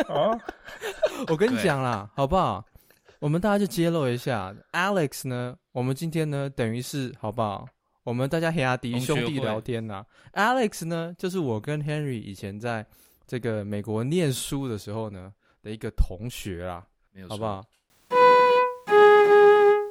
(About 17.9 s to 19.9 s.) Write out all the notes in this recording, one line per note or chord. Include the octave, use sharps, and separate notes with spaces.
B4
G#4
G#4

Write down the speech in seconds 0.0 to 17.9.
啊，我跟你讲啦，好不好？我们大家就揭露一下，Alex 呢？我们今天呢，等于是好不好？我们大家黑阿迪兄弟聊天呐。Alex 呢，就是我跟 Henry 以前在 这个美国念书的时候呢的一个同学啦，没有错，好不好？